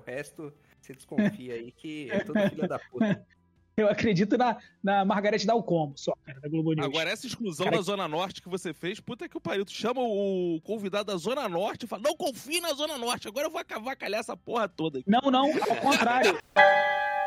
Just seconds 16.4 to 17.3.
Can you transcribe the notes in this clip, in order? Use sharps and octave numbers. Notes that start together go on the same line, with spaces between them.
D5 G5 G#5 G6 G#6 B6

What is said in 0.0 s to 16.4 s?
O resto, você desconfia aí que é tudo filha da puta. Eu acredito na, na Margarete Dalcomo, só, cara, da Globo News. Agora, essa exclusão Cara, da Zona Norte que você fez, puta que o pariu. Tu chama o convidado da Zona Norte e fala, não confie na Zona Norte, agora eu vou avacalhar essa porra toda. aqui. Não, não, ao contrário.